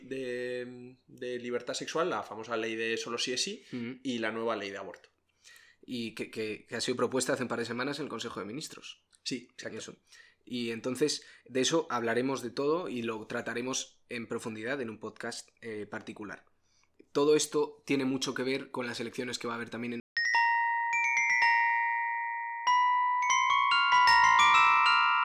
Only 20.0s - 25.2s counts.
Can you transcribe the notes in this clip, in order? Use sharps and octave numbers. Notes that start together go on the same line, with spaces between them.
A#6
B6
A#5 A#6
D7
C#7
C7
B6
A#5 A#6
B5 B6
C#7
C6 C7
C#6 C#7
F6 F7
B5 B6
A#5 A#6
C6 C7
D6 D7
E6 E7
F6 F7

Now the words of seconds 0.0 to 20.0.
de, libertad sexual, la famosa ley de solo sí es sí, y la nueva ley de aborto. Y que, ha sido propuesta hace un par de semanas en el Consejo de Ministros. Sí, exacto. Y entonces de eso hablaremos de todo y lo trataremos en profundidad en un podcast eh, particular. Todo esto tiene mucho que ver con las elecciones que va a haber también en